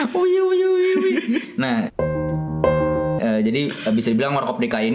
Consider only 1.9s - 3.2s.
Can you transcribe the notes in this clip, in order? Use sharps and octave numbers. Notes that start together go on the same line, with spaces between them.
D#2 C5
D#3
D#3
D#2
D#2 C5
D#3
D#3